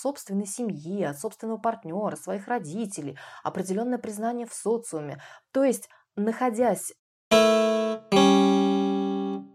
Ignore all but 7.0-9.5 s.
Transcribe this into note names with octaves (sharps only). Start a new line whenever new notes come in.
A3 E4 A#4
G3 C#4